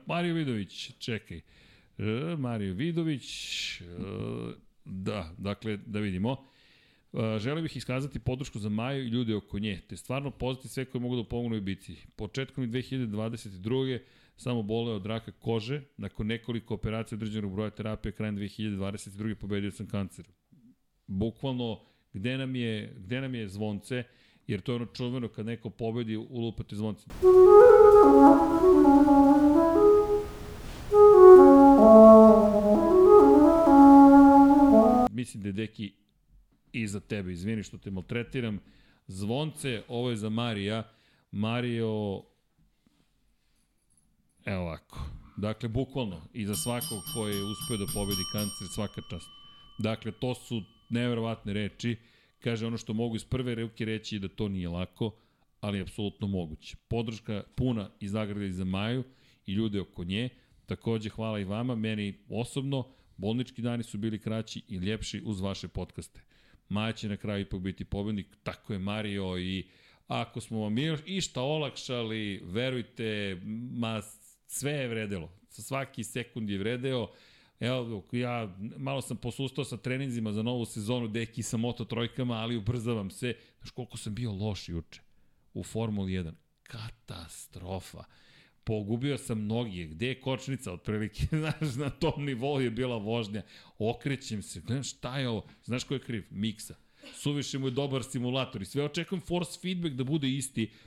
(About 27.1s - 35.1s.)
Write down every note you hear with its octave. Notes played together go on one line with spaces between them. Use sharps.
F#4
F#4
G#4
B4
A4
G#4
G#4
C#4
C#4
E4
E4
E4
F#4
D4
C#4
D4
C#4
C#4
D4
E4
G#4
G#4
F#4
C#4
G#3
A3
G#3
G#3
G#3
G#3
E4
F#4
G#4
C#4
D4
E4
C#4
D4
C#4
A3
B3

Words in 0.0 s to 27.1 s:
Mario Vidović, čekaj. E, Mario Vidović, e, da, dakle, da vidimo. E, želeo bih iskazati podršku za Maju i ljude oko nje, te stvarno poziti sve koje mogu da pomognu u bici. Početkom 2022 samo boleo od raka kože, nakon nekoliko operacija određenog broja terapije krajem 2022. pobedio sam kancer. Bukvalno, gde nam je, gde nam je zvonce, jer to je ono čuveno kad neko pobedi, ulupate zvonce.